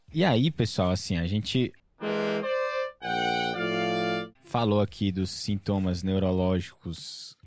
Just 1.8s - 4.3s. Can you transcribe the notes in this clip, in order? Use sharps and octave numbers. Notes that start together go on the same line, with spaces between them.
E3 G#3 A#3 C4 D4 G4
C5 D5
A#1 F#5 G5
A2 F3 D5 F5